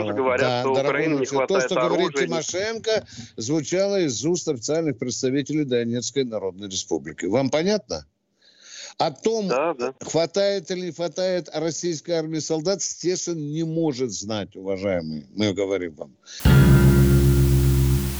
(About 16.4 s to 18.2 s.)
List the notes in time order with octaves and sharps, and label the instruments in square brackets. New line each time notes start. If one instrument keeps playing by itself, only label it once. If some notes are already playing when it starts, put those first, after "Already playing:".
[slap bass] C2 C#3 E3 F3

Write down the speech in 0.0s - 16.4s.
тоже говорят, да, что Украине не хватает То, что оружия. говорит Тимошенко, звучало из уст официальных представителей Донецкой Народной Республики. Вам понятно? О том, да, да. хватает или не хватает российской армии солдат, Стешин не может знать, уважаемые, мы говорим вам.